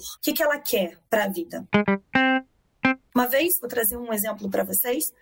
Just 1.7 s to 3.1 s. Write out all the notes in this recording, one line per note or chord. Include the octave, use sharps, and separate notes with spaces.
G#3
G3
C4
C4